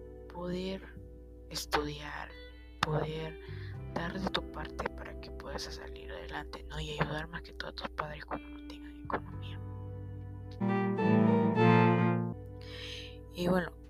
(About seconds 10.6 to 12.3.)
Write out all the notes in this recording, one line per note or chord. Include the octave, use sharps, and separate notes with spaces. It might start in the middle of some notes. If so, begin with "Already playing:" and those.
Already playing: A#2 G3
G4
A2 E3 G3 A4
A#4
A#2 F3 A4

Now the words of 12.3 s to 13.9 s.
Y bueno,